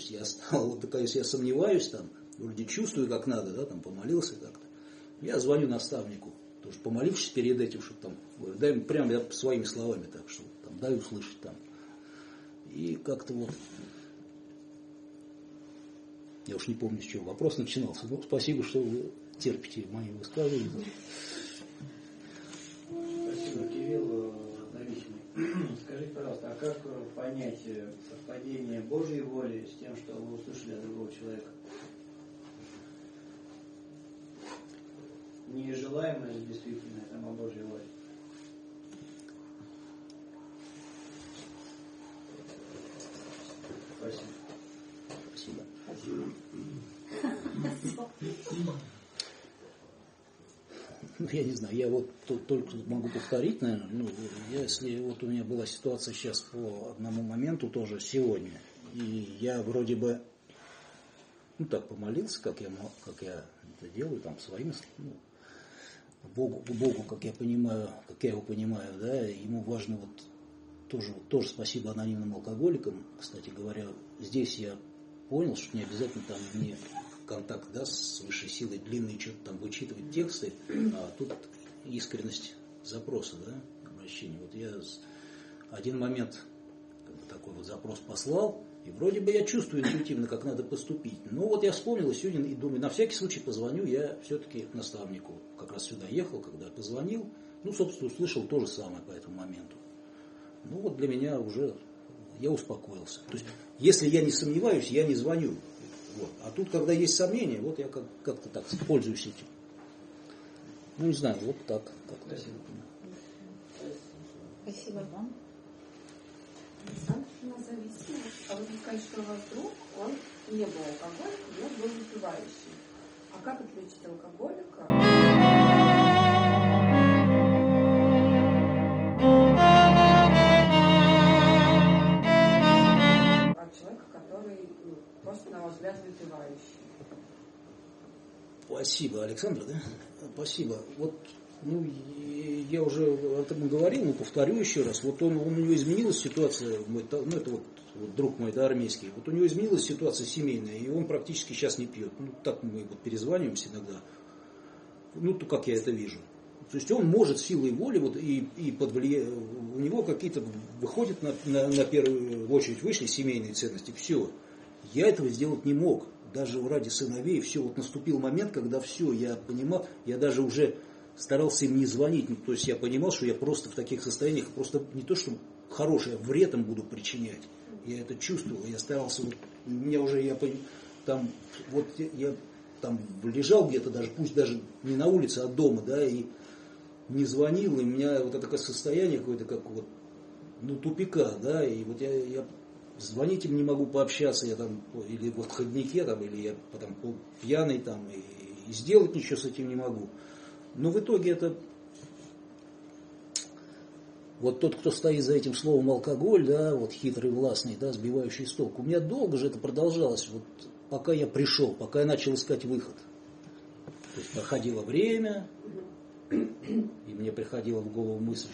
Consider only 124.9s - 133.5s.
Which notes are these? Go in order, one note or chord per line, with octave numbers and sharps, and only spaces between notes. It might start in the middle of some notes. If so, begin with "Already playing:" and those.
Already playing: D2 C3 E3 G3
G#4
F#4
G#2 D#3 G3
C#4
C4
G2 D#3 G3
D#2 D3 F#3 C4
F4
F4
E4
F2 D3 F3 D#4
D2 C#3 F3 E4
D#4
D4